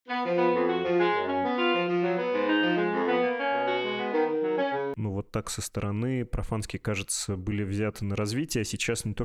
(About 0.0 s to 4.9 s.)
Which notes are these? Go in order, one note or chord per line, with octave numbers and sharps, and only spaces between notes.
B3
F3
B3
F2
F#4
F3
G#3
F#2
C#4
B3
F4
F3
F3
F#3
B3
G#2
D#4
F3
G#3
F2
B3
A#3
C#4
B2
F#4
G#3
B3
D#3
D#3
F#3
C#4
C#3